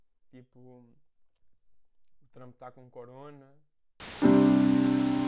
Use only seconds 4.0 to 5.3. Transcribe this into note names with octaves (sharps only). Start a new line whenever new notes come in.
C3 G3 D4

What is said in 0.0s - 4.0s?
tipo Trump está com corona,